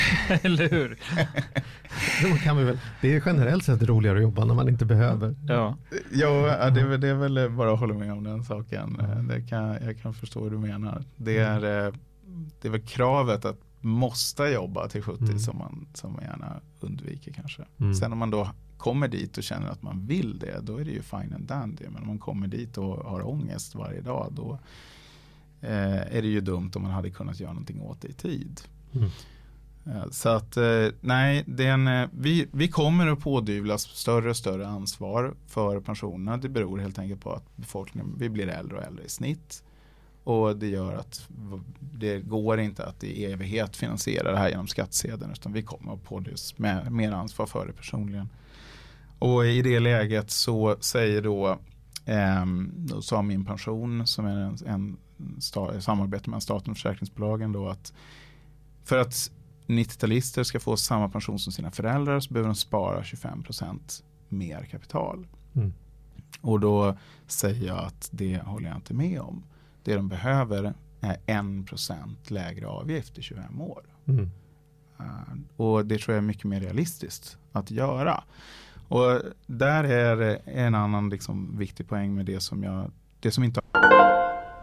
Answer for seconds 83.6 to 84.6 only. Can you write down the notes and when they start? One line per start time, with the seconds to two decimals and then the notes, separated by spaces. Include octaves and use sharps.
83.75 F6
83.83 F#6
83.91 C5
83.99 F5